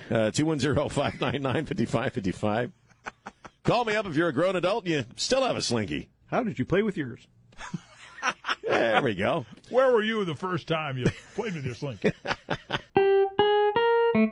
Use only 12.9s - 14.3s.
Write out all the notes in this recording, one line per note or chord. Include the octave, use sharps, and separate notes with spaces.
G4
G#4
A#4
A3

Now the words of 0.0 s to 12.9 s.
Uh, 210-599-5555. Call me up if you're a grown adult and you still have a slinky. How did you play with yours? There we go. Where were you the first time you played with your slinky?